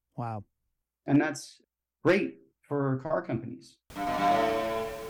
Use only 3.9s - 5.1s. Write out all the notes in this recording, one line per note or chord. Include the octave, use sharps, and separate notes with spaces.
G2
B2
G2
A2